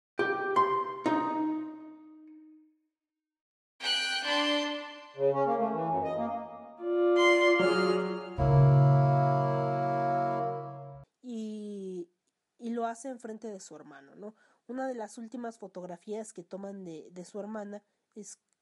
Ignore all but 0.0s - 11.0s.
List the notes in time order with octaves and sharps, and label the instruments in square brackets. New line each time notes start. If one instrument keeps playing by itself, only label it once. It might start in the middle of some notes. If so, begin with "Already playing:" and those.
[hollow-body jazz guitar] G4
C6
D#4
[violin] G5 F#6
D4 C6
[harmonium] C#3
C#4
A#3
A3
E3
F#2
D#5
A#3
[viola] F4 D5
[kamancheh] C6
[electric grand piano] F#3 [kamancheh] G#4 F6
[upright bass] A#1 C#3 [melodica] F#3 A#3 E4